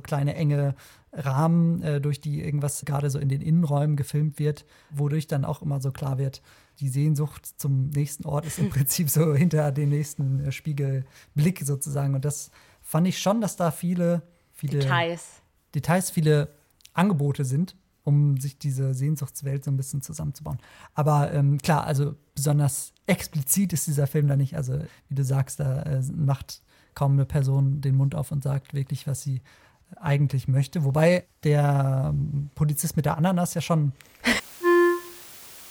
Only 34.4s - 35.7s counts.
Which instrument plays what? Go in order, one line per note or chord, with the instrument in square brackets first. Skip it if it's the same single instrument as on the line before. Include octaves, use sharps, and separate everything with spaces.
[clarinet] F4